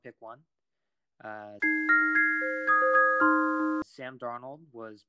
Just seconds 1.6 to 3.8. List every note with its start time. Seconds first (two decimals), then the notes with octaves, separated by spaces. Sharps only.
1.62 D#4 G#6 C7
1.89 F6 A#6
2.02 D#4
2.15 G#6 C7
2.41 C5
2.67 D#6 G#6
2.82 C5
2.94 D#6 G#6
3.20 D#4 C6 F6
3.60 D#4